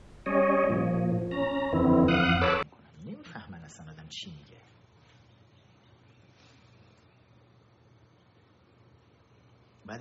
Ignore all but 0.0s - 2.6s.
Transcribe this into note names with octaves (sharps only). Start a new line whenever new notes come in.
G3 C#4 C#5 D#5
A#2 F3
C#4 A#5
F2 D3 E3 B3 C4 E4
F2 F5 F#5 D#6 F#6
A4 B4 C#5 D6 E6 F#6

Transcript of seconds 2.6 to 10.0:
می‌کنم. نمی‌فهمن اصلا آدم چی میگه. بعد